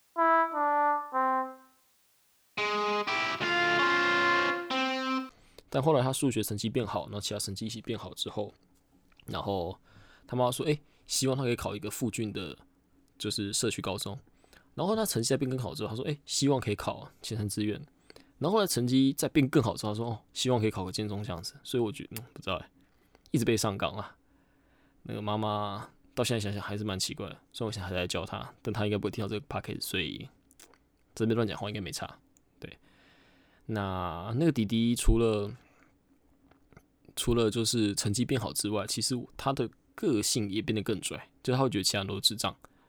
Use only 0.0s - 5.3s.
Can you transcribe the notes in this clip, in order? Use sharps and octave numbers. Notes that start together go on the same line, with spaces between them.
E4
D4
C4
G#3
E4 G4
D2 F4 F5
C#4 C5
C4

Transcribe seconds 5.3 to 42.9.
但后来他数学成绩变好，然后其他成绩一起变好之后，然后他妈妈说，哎，希望他可以考一个附近的，就是社区高中。然后他成绩在变更好之后，他说，哎，希望可以考前三志愿。然后后来成绩在变更好之后，他说哦，希望可以考个建中这样子。所以我觉得不知道哎，一直被上纲啊。那个妈妈到现在想想还是蛮奇怪的。虽然我现在还在教他，但他应该不会听到这个 p a c k a g e 所以 这边乱讲话应该没差。对，那那个弟弟除了除了就是成绩变好之外，其实他的个性也变得更拽，就他会觉得其他人都是智障，